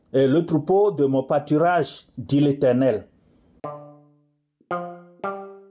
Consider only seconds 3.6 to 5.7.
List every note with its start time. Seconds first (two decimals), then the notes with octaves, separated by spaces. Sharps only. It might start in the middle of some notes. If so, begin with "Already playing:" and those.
3.64 D3
4.71 F3
5.24 G3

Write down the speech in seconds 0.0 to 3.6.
le troupeau de mon pâturage, dit l'Éternel.